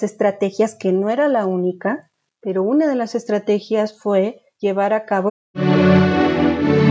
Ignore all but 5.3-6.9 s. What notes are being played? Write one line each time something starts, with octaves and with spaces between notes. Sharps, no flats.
F#2 D3 F#3 D4 F#4
E2 E3 D4
F#2 D3 A3 A4